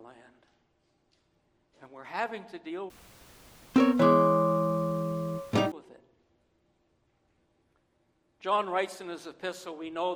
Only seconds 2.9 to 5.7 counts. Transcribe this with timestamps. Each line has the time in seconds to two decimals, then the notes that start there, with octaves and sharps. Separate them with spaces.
3.76 B3 C4 A#4 C#5
3.99 E3 G#3 C#5 C6 D6
5.53 A2 G3 D#4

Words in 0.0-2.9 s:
land. And we're having to deal